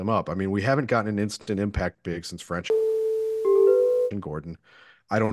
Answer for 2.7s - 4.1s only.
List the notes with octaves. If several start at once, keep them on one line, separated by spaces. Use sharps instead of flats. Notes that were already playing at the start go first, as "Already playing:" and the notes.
Already playing: A4
G4
A4
B4